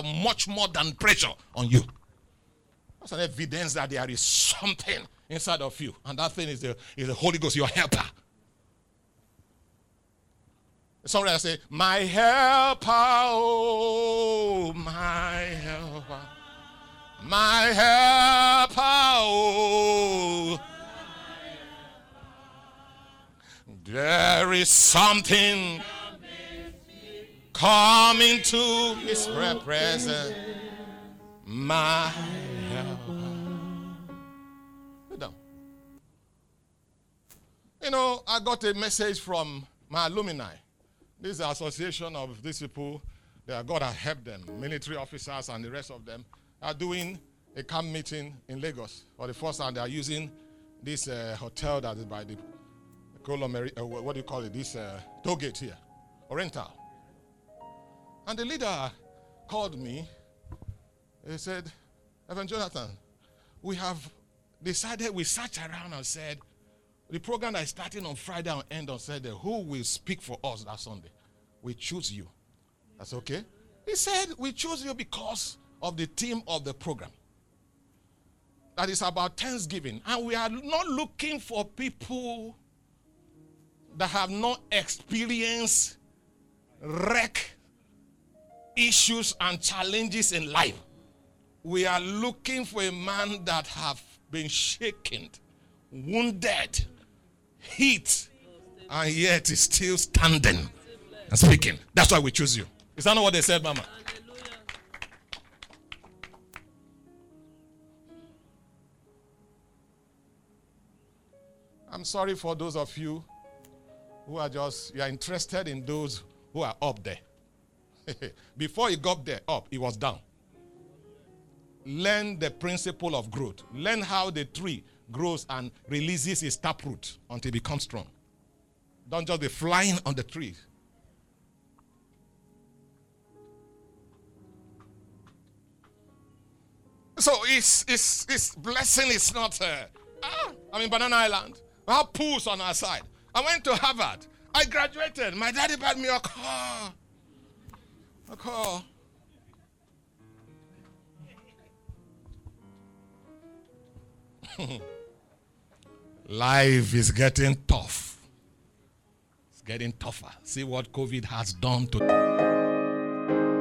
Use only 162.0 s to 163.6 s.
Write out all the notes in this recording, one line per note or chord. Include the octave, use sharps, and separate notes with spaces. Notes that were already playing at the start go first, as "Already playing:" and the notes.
Already playing: D#3 G#3 C4 D5
D#5
D#3 G#3 C4 D#5
D#3 G#3 C4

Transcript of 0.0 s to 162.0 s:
much more than pressure on you. That's an evidence that there is something inside of you. And that thing is the, is the Holy Ghost, your helper. Somebody say, My helper, oh, my helper. My helper, oh. There is something coming to his presence. My helper. You know, I got a message from my alumni. This is association of these people that God has helped them, military officers and the rest of them, are doing a camp meeting in Lagos. For the first time, they are using this uh, hotel that is by the Colomary, uh, what do you call it? This uh, toll gate here, Oriental. And the leader called me. He said, Evan Jonathan, we have decided, we sat around and said, the program that is starting on Friday and end on Saturday, who will speak for us that Sunday? We choose you. That's okay. He said, We choose you because of the theme of the program. That is about Thanksgiving. And we are not looking for people that have not experienced wreck issues and challenges in life. We are looking for a man that have been shaken, wounded, hit, and yet is still standing and speaking. That's why we choose you. Is that not what they said, Mama? I'm sorry for those of you who are just you are interested in those who are up there. Before he got there, up, he was down. Learn the principle of growth. Learn how the tree grows and releases its taproot until it becomes strong. Don't just be flying on the tree. So it's, it's, it's blessing is not, uh, ah, I'm in Banana Island. I have pools on our side. I went to Harvard. I graduated. My daddy bought me a car. A car. Life is getting tough. It's getting tougher. See what COVID has done to